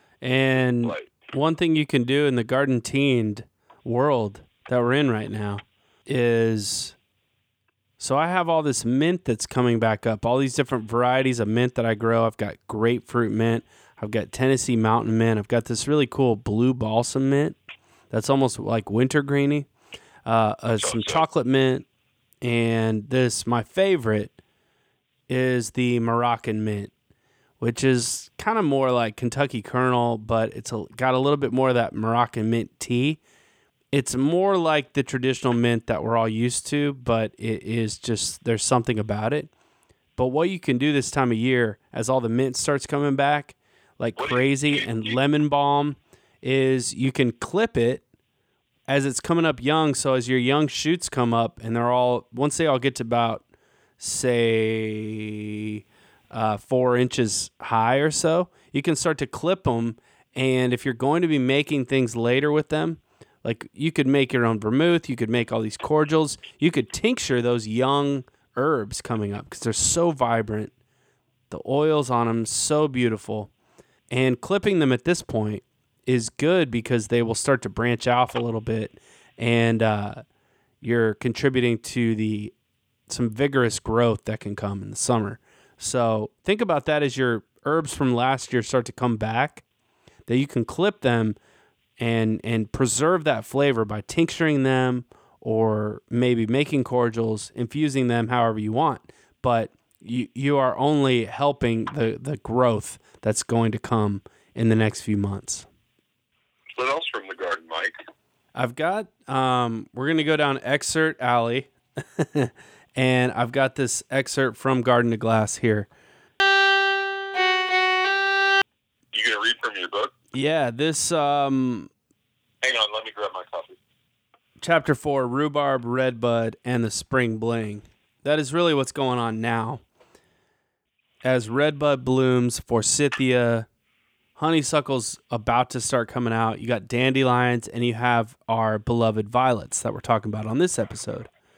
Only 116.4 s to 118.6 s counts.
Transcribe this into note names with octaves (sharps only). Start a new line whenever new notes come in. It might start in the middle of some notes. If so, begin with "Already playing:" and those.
Already playing: G4
F#4
F#4
G4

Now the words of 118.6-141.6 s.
You gonna read from your book? Yeah, this um Hang on, let me grab my copy. chapter 4 rhubarb redbud and the spring bling that is really what's going on now as redbud blooms forsythia honeysuckle's about to start coming out. You got dandelions and you have our beloved violets that we're talking about on this episode.